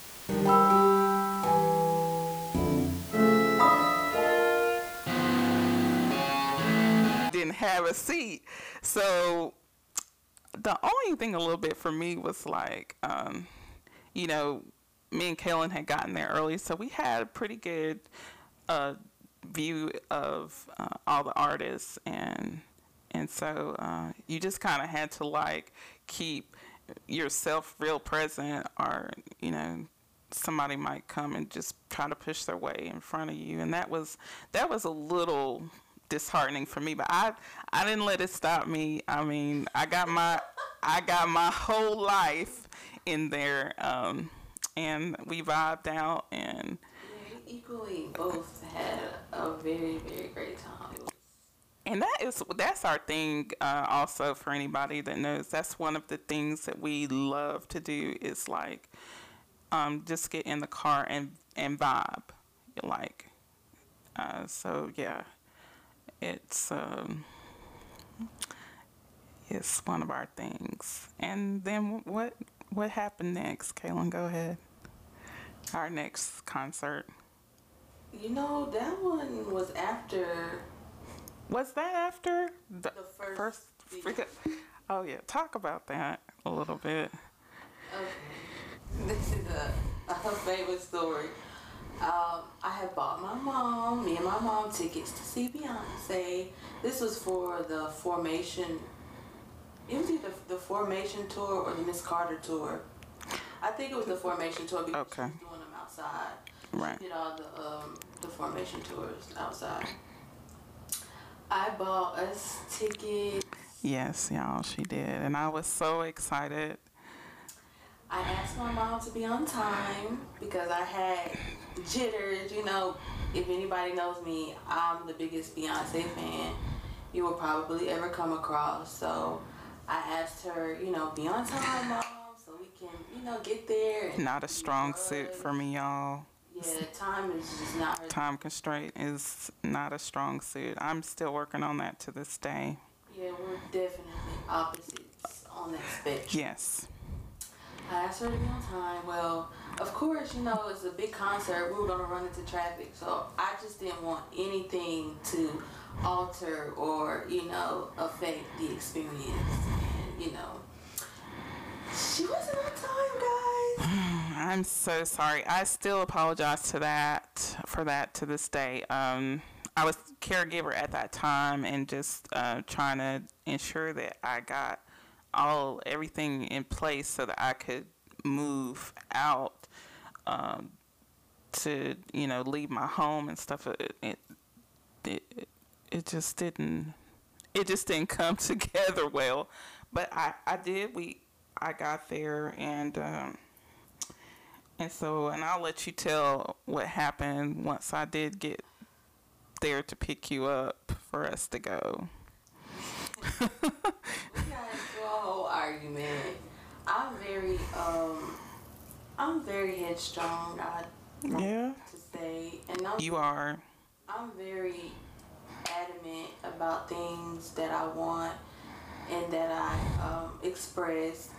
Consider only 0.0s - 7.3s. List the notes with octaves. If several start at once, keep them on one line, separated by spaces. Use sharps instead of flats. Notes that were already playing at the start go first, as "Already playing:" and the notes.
D#3 F3 G3 D4
C5 G5 B5 E6
G4
E3 G#5
F2 D3 E4
C#3 F3 A3 E5
F2 D4 F5 B5 D#6
F4 A#4 D#5 A5
F3 B3
G#4 C#5
E3 A3
B3 G#4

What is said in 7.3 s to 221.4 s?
didn't have a seat. So the only thing a little bit for me was like, um, you know, me and Kaylin had gotten there early, so we had a pretty good uh, view of uh, all the artists and and so uh, you just kind of had to like keep yourself real present or you know somebody might come and just try to push their way in front of you. And that was that was a little disheartening for me but i i didn't let it stop me. I mean i got my i got my whole life in there um, and we vibed out and yeah, equally both had a very very great time and that is that's our thing uh, also for anybody that knows. That's one of the things that we love to do is like um, just get in the car and and vibe like uh, so yeah. It's um, it's one of our things. And then what what happened next? Kaylin go ahead. Our next concert. You know that one was after was that after the, the first? first oh yeah, talk about that a little bit. Okay, this is a, a favorite story. Um, I had bought my mom, me and my mom, tickets to see Beyonce. This was for the Formation. It was either the Formation tour or the Miss Carter tour. I think it was the Formation tour because okay. she was doing them outside. Right. She did all the um, the Formation tours outside. I bought us tickets. Yes, y'all, she did. And I was so excited. I asked my mom to be on time because I had jitters. You know, if anybody knows me, I'm the biggest Beyonce fan you will probably ever come across. So I asked her, you know, be on time, mom, so we can, you know, get there. Not a strong suit for me, y'all. Yeah, time is just not. Time constraint is not a strong suit. I'm still working on that to this day. Yeah, we're definitely opposites on that spectrum. Yes. I asked her to be on time. Well, of course, you know, it's a big concert. We were going to run into traffic. So I just didn't want anything to alter or, you know, affect the experience. And, you know, she wasn't on time, guys. I'm so sorry. I still apologize to that for that to this day. Um, I was caregiver at that time and just uh, trying to ensure that I got all everything in place so that I could move out um, to you know leave my home and stuff. It it it, it just didn't it just didn't come together well. But I I did. We I got there and. Um, and so, and I'll let you tell what happened once I did get there to pick you up for us to go. we got into a whole argument. I'm very, um, I'm very headstrong. I Yeah. to say, and I'm, You are. I'm very adamant about things that I want and that I um, express.